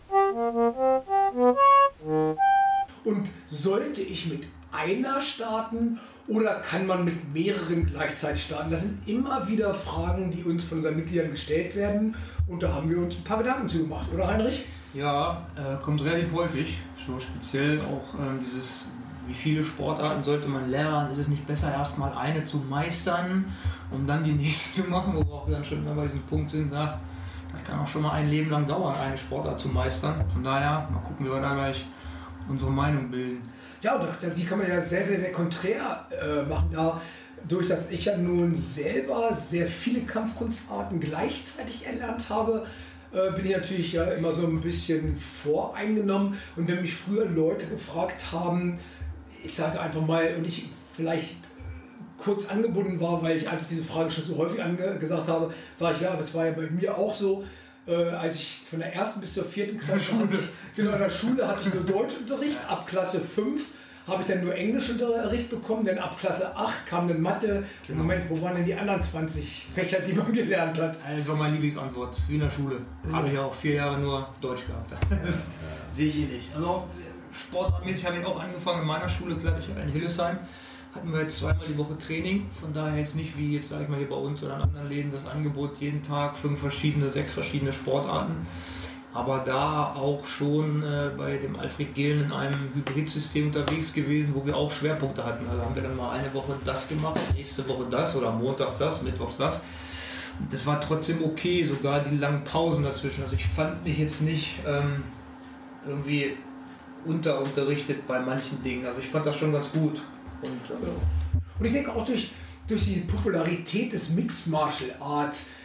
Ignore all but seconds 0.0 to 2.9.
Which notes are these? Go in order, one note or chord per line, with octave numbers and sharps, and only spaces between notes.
G4
A#3
A#3
C4
G4
B3
C#5
D#3
G5